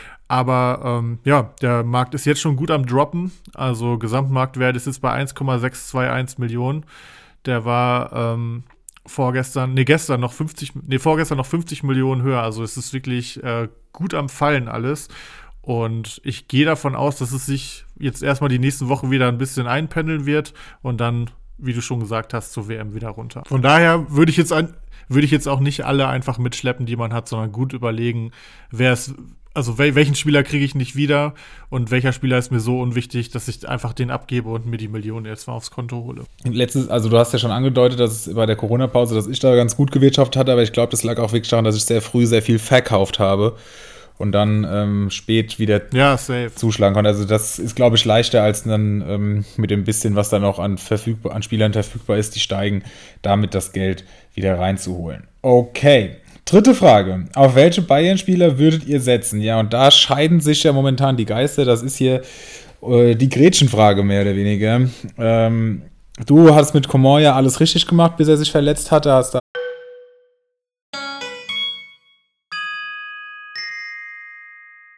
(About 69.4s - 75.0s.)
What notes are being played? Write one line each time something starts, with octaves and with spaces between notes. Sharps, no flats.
B4
C#4
B4
C#6
D#6 G#6 D#7 F#7
A#6 C7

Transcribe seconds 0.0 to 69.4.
Aber ähm, ja, der Markt ist jetzt schon gut am Droppen. Also Gesamtmarktwert ist jetzt bei 1,621 Millionen. Der war ähm, vorgestern, nee, gestern noch 50, nee, vorgestern noch 50 Millionen höher. Also es ist wirklich äh, gut am Fallen alles. Und ich gehe davon aus, dass es sich jetzt erstmal die nächsten Wochen wieder ein bisschen einpendeln wird und dann, wie du schon gesagt hast, zur WM wieder runter. Von daher würde ich jetzt an, würde ich jetzt auch nicht alle einfach mitschleppen, die man hat, sondern gut überlegen, wer es, also wel, welchen Spieler kriege ich nicht wieder und welcher Spieler ist mir so unwichtig, dass ich einfach den abgebe und mir die Millionen jetzt mal aufs Konto hole. Letztes, also du hast ja schon angedeutet, dass es bei der Corona-Pause, dass ich da ganz gut gewirtschaftet hatte, aber ich glaube, das lag auch wirklich daran, dass ich sehr früh sehr viel verkauft habe und dann ähm, spät wieder ja, zuschlagen kann. Also das ist, glaube ich, leichter als dann ähm, mit dem bisschen, was dann auch an, verfügbar, an Spielern verfügbar ist, die steigen, damit das Geld wieder reinzuholen. Okay. Dritte Frage. Auf welche Bayern-Spieler würdet ihr setzen? Ja, und da scheiden sich ja momentan die Geister. Das ist hier äh, die Gretchenfrage mehr oder weniger. Ähm, du hast mit Coman ja alles richtig gemacht, bis er sich verletzt hatte, hast da